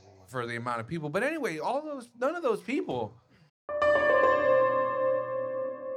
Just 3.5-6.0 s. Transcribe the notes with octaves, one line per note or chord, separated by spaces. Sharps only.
D5
D5
C#5
C5
C5